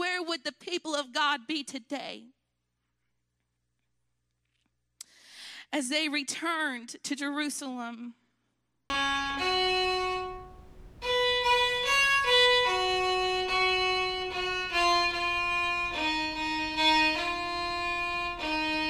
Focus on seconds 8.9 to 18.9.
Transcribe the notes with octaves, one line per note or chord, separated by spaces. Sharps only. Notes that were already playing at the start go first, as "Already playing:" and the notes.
Already playing: C#4
F#4
B4
B4
C#5
B4
F#4
F#4
F#4
F4
F4
D#4
D#4
D#4
F4
D#4